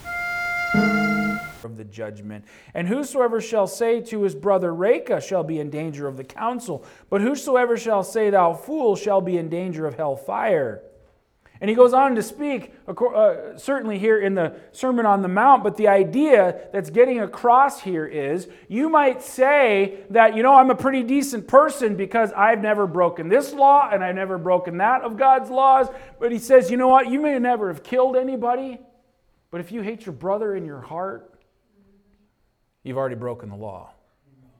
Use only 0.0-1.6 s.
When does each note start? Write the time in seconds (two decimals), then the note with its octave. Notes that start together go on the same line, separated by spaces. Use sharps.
0.06 F5
0.74 D#3 G#3 A3